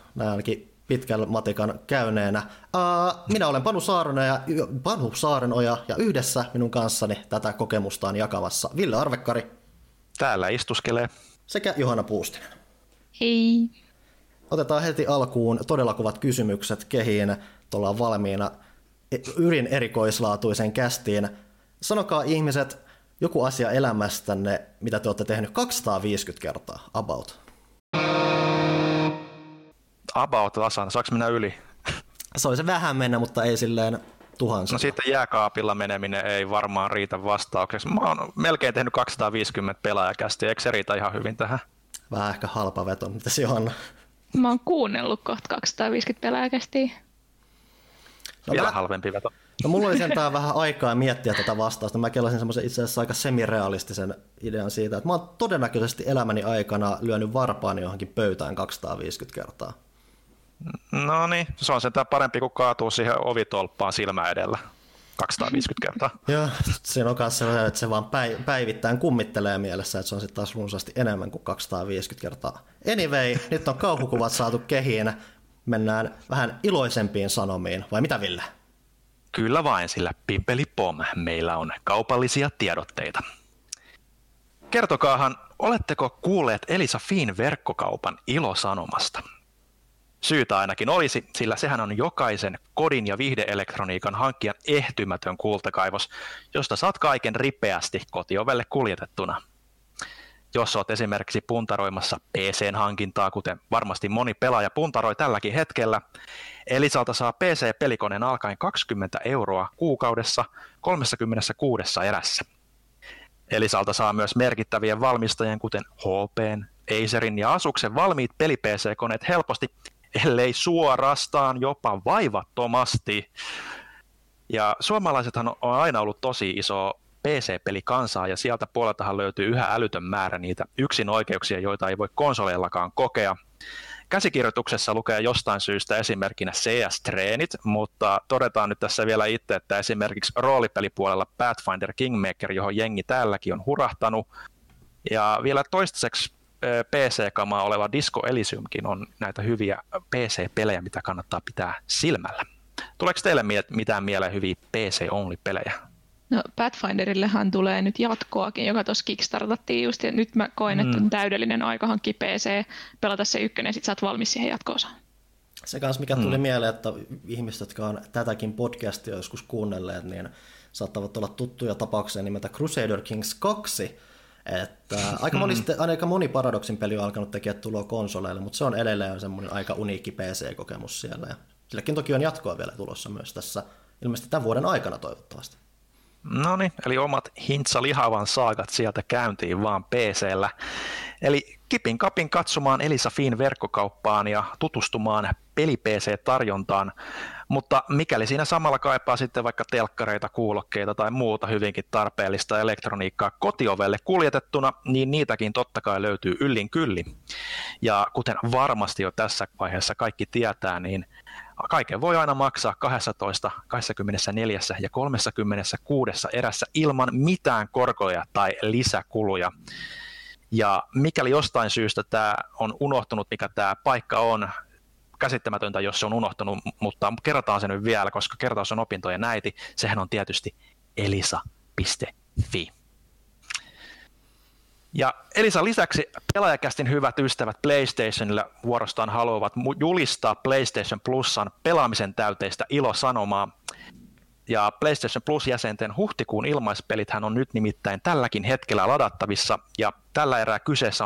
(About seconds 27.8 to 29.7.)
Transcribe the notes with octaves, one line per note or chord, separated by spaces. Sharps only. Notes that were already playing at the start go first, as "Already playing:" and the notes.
D#3 F3